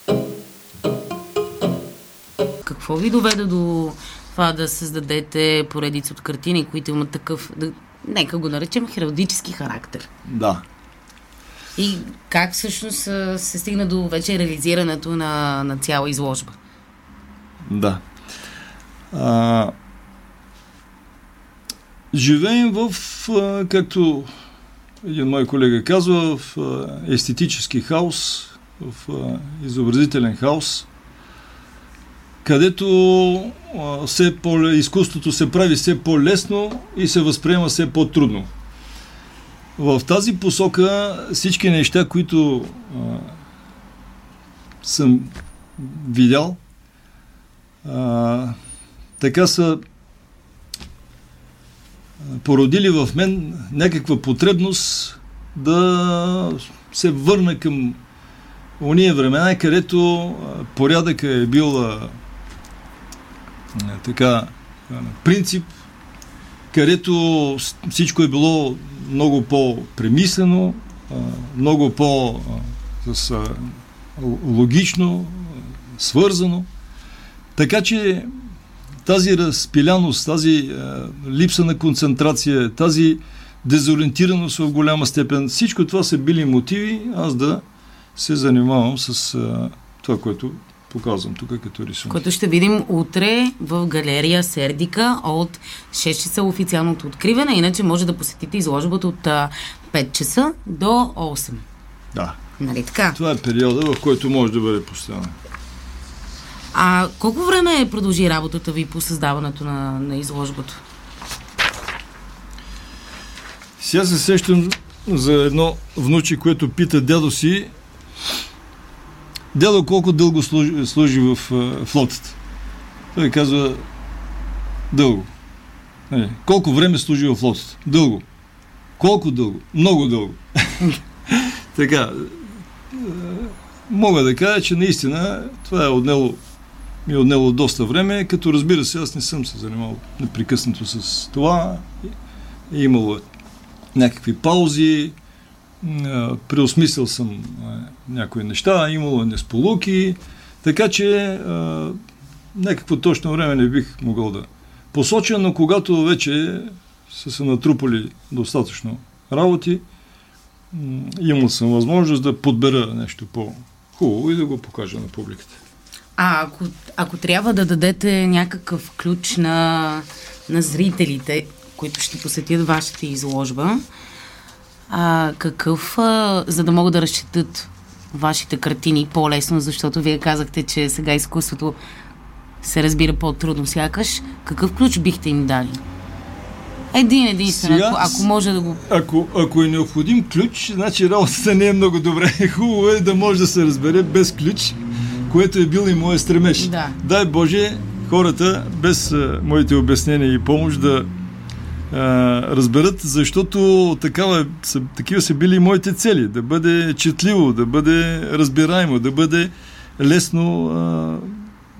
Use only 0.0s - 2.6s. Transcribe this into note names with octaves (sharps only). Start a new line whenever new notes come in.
C2 C3 D#3 G#3 C4
C3 D#3 G#3 D#4
F4
F4 G#4
F2 C3 D#3 G3 A#3
C#3 G3 C#4